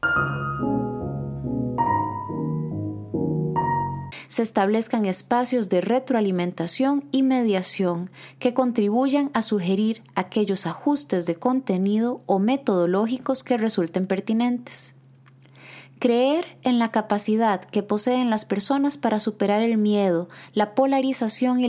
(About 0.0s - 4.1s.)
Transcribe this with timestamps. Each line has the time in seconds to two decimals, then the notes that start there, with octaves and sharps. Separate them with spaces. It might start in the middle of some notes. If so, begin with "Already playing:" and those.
0.03 F6
0.16 C#2 D#6
0.59 B2 G#3 C#4
1.01 C#2
1.44 B2 G#3 C#4
1.78 A#5
1.86 G#2 B5
2.29 D#3 F#3 A#3 C#4
2.71 G#2
3.14 D#3 F#3 A#3 C#4
3.56 F#1 A#5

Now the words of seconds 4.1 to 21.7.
se establezcan espacios de retroalimentación y mediación que contribuyan a sugerir aquellos ajustes de contenido o metodológicos que resulten pertinentes. Creer en la capacidad que poseen las personas para superar el miedo, la polarización y